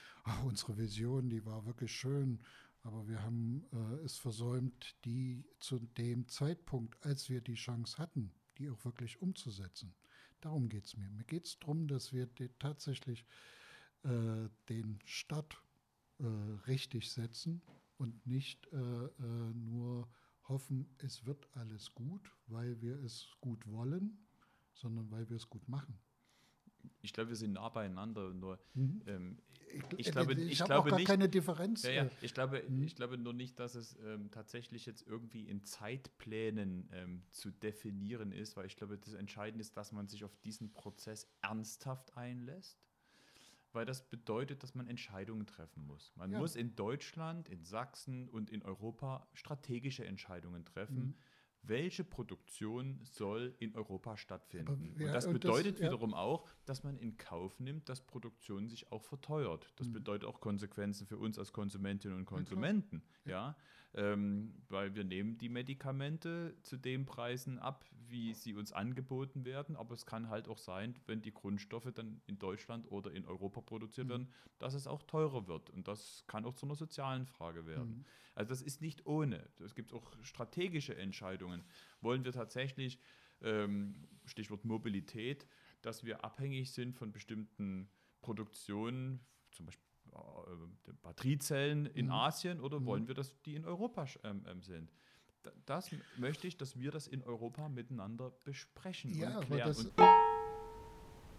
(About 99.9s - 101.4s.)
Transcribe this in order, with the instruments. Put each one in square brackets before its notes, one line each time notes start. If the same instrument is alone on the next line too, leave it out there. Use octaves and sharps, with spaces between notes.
[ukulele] A4 G#5 A#5